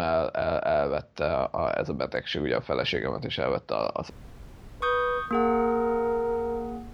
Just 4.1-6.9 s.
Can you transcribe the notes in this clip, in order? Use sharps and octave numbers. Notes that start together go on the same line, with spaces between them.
B4 C#6 D#6 G6
A#3 G#4 A#4 F#5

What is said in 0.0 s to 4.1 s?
el, el, elvette a, ez a betegség ugye a feleségemet, és elvette az